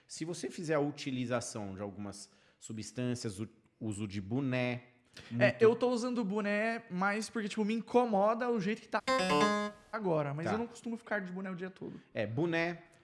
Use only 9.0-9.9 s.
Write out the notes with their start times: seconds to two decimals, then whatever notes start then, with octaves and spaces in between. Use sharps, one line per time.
9.08 C4
9.19 F#3
9.30 D3
9.41 G#3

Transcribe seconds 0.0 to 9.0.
Se você fizer a utilização de algumas substâncias, o uso de boné. É, eu tô usando o boné mais porque, tipo, me incomoda o jeito que tá